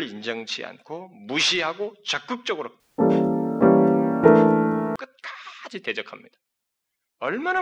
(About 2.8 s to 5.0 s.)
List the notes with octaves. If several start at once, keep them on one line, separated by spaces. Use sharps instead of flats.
E3 G3 A#3 C#4 A4
E3 G3 A#3 C#4
E3 A3 D4 A#4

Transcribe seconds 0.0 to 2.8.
인정치 않고 무시하고 적극적으로